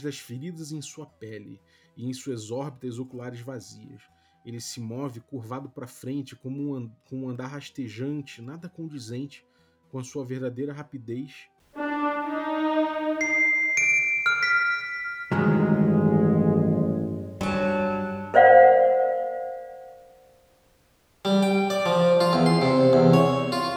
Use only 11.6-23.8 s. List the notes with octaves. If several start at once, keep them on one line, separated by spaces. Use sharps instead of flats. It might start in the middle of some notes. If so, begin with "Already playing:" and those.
D4
D#4
C7
D7
F6
B6
A1 G2 D#3 F#3 G#3
G2 F#3 G3 A5
A#4 C5 D5 F5 F#5
G3
G5
D5
F3
F4
E2
C6
C3
E2
C#5
F4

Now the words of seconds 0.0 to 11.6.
das feridas em sua pele e em suas órbitas oculares vazias. Ele se move curvado para frente como um, com um andar rastejante, nada condizente com a sua verdadeira rapidez